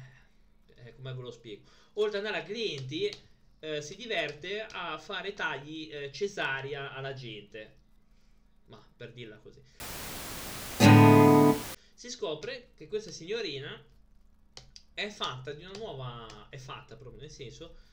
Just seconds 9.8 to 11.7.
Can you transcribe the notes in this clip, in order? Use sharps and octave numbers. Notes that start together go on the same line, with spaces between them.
A2 D3 D#3 G#3 A3 B3